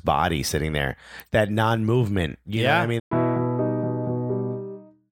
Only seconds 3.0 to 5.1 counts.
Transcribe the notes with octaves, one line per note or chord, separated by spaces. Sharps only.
B2 E4
B2
G3 D#4
B2
B2
G3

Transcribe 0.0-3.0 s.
body sitting there, that non movement. You know Yeah. what I mean?